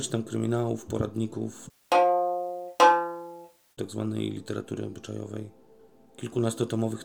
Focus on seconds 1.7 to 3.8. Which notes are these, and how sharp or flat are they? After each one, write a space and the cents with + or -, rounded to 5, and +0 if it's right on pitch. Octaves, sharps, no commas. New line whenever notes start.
F3 +30
F3 -35